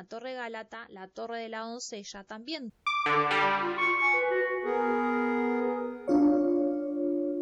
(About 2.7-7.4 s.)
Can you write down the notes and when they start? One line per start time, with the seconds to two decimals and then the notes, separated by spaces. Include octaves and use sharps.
2.86 D6
3.06 D3
3.31 G3
3.60 F4
3.78 C#6
4.01 G#5
4.13 B4
4.31 F#4
4.64 B3 G#4 A#4
6.08 D4 F4 C#5